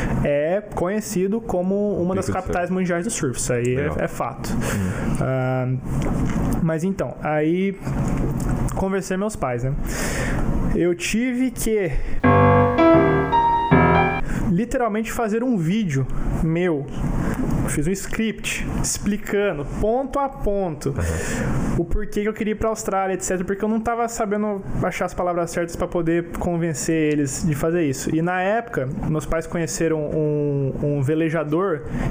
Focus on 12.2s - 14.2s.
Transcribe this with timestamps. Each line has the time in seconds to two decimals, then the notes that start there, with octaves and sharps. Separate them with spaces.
12.24 G1
12.78 E4
12.93 D#1
13.32 A#5
13.71 E1
13.95 G5